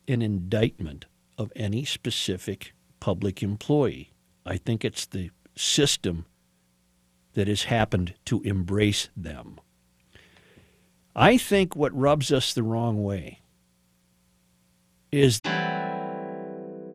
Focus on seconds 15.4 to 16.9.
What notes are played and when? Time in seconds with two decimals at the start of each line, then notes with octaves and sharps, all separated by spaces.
15.44 E3 F#3 G3 A3 C4 E4